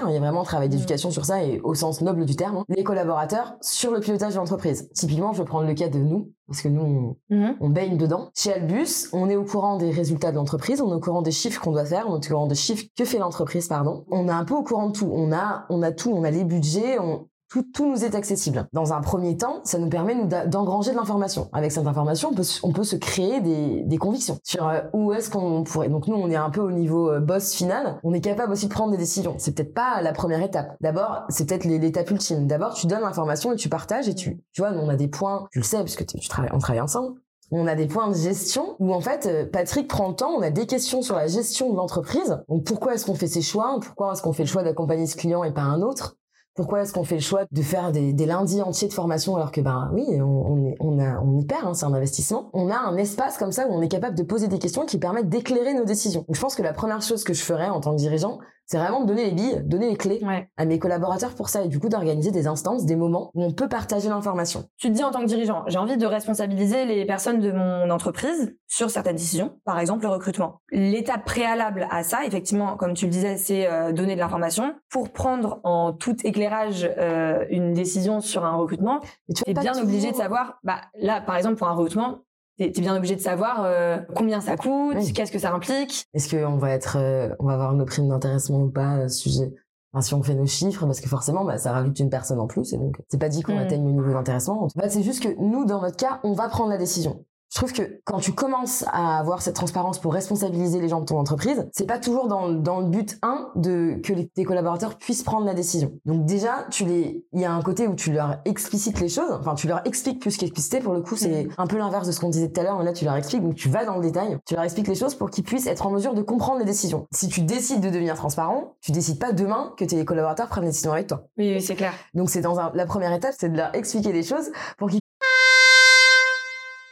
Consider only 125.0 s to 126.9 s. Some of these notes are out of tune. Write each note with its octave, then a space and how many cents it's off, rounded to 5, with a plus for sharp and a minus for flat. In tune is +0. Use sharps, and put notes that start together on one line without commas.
C5 -15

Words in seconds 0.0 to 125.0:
Hein, il y a vraiment un travail d'éducation sur ça et au sens noble du terme. Hein, les collaborateurs sur le pilotage de l'entreprise. Typiquement, je vais prendre le cas de nous parce que nous, on, mhm. baigne dedans. Chez Albus, on est au courant des résultats de l'entreprise, on est au courant des chiffres qu'on doit faire, on est au courant des chiffres que fait l'entreprise, pardon. On est un peu au courant de tout. On a, on a tout, on a les budgets, on, tout, tout nous est accessible. Dans un premier temps, ça nous permet d'engranger de l'information. Avec cette information, on peut, on peut se créer des, des convictions sur euh, où est-ce qu'on pourrait. Donc nous, on est un peu au niveau euh, boss final. On est capable aussi de prendre des décisions. C'est peut-être pas la première étape. D'abord, c'est peut-être l'étape ultime. D'abord, tu donnes l'information et tu partages et tu, tu vois, on a des points. Tu le sais puisque tu travailles, on travaille ensemble. On a des points de gestion où en fait euh, Patrick prend le temps, on a des questions sur la gestion de l'entreprise. Donc pourquoi est-ce qu'on fait ces choix? Pourquoi est-ce qu'on fait le choix d'accompagner ce client et pas un autre? Pourquoi est-ce qu'on fait le choix de faire des, lundis entiers de formation alors que ben oui, on, a, on y perd, hein, c'est un investissement. On a un espace comme ça où on est capable de poser des questions qui permettent d'éclairer nos décisions. Je pense que la première chose que je ferais en tant que dirigeant, c'est vraiment de donner les billes, donner les clés à mes collaborateurs pour ça et du coup d'organiser des instances, des moments où on peut partager l'information. Tu te dis en tant que dirigeant, j'ai envie de responsabiliser les personnes de mon entreprise sur certaines décisions, par exemple le recrutement. L'étape préalable à ça, effectivement, comme tu le disais, c'est euh, donner de l'information pour prendre en tout éclairage euh, une décision sur un recrutement. Tu es bien obligé de savoir, bah là par exemple pour un recrutement, t'es es bien obligé de savoir euh, combien ça coûte, qu'est-ce que ça implique. Est-ce qu'on va être, euh, on va avoir nos primes d'intéressement ou pas, euh, sujet. Enfin, si on fait nos chiffres, parce que forcément, bah, ça rajoute une personne en plus, et donc c'est pas dit qu'on mm. atteigne le niveau d'intéressement. Bah, c'est juste que nous, dans notre cas, on va prendre la décision je trouve que quand tu commences à avoir cette transparence pour responsabiliser les gens de ton entreprise, c'est pas toujours dans, dans le but un de que les, tes collaborateurs puissent prendre la décision. Donc déjà, tu les, il y a un côté où tu leur explicites les choses, enfin tu leur expliques plus qu'expliciter. Pour le coup, c'est mm. un peu l'inverse de ce qu'on disait tout à l'heure. Là, tu leur expliques, donc tu vas dans le détail, tu leur expliques les choses pour qu'ils puissent être en mesure de comprendre les décisions. Si tu décides de devenir transparent, tu décides pas demain que tes collaborateurs prennent des décisions avec toi. Oui, c'est clair. Donc c'est dans un, la première étape, c'est de leur expliquer les choses pour qu'ils